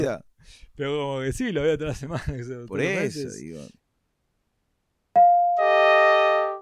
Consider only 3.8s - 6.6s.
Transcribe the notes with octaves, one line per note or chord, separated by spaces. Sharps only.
F5
G4 A4 D#5